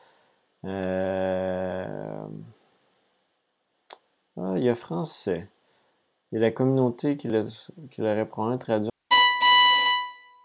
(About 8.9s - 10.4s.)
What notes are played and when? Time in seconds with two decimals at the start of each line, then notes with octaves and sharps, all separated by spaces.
9.11 B5
9.42 B5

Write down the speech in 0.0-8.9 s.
Euh, ah, il y a français. Il y a la communauté qui l'aurait probablement traduit